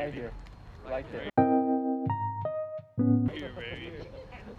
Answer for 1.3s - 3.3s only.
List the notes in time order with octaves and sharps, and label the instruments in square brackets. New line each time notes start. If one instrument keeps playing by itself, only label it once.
[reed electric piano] C4 E4 A#4 D#5 G5
G#2 A#5
D#5
A2 B3 C#4